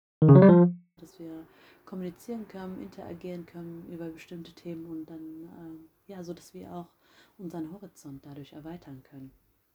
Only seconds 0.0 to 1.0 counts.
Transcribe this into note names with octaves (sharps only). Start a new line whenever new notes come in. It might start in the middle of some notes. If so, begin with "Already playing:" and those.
D#3
C#3
F#3
G3
F3